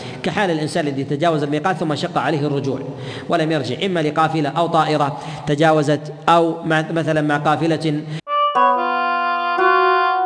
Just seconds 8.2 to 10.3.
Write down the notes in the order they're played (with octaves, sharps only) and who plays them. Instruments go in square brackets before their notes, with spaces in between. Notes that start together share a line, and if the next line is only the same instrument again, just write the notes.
[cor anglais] D5
[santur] B3 [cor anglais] C#5
[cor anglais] F4
[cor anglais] F4 [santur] F#4